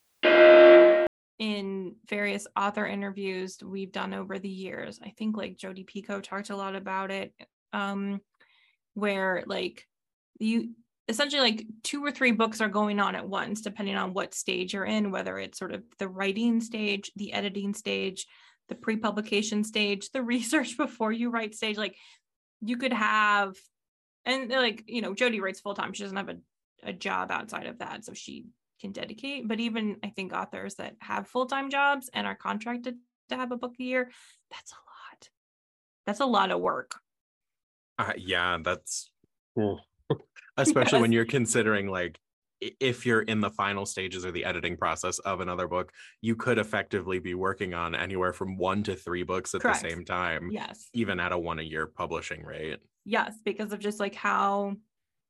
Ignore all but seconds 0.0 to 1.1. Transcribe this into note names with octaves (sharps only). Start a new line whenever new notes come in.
F4 D#5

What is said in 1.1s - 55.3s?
in various author interviews we've done over the years, I think like Jodi Picoult talked a lot about it, um, where like you essentially like two or three books are going on at once, depending on what stage you're in, whether it's sort of the writing stage, the editing stage, the pre publication stage, the research before you write stage. Like, you could have and like you know Jodi writes full time she doesn't have a, a job outside of that so she can dedicate but even i think authors that have full-time jobs and are contracted to have a book a year that's a lot that's a lot of work Uh, yeah, that's cool. especially when you're considering like if you're in the final stages or the editing process of another book, you could effectively be working on anywhere from one to three books at Correct. the same time, yes even at a one a year publishing rate. yes because of just like how